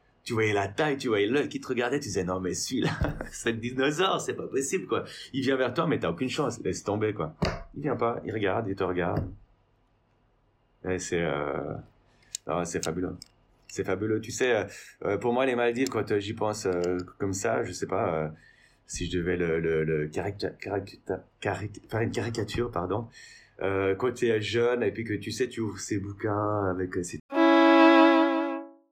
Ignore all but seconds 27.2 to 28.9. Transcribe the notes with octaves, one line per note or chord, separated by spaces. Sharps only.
C#4 E4